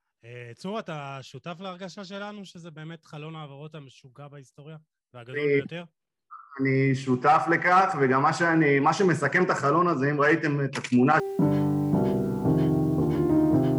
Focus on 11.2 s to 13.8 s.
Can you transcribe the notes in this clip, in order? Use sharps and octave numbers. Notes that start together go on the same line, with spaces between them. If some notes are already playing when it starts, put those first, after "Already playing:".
Already playing: G4
G2 D3
C2 B2
F2 C3 D#3
D#2 D3 F4
F4
D#4
F4
C3 D#3